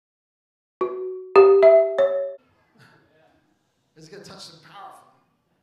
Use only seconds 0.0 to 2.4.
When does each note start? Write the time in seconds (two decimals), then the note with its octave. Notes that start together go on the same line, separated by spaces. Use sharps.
0.81 F#4
1.36 G4
1.63 E5
1.99 C#5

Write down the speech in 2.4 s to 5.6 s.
It's going to touch them powerfully.